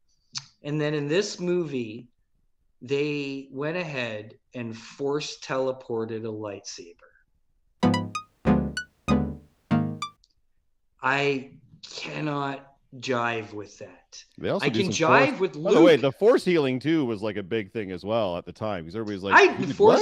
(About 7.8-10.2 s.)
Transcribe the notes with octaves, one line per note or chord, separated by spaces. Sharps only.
G#2 F3 G#3 B3 B5
B5
D#6
D2 D3 F3 G#3 B3
F#6
D#2 D3 G#3 B3 D#6
G#2 D#3 A#3
D6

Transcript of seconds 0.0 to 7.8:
And then in this movie, they went ahead and force teleported a lightsaber.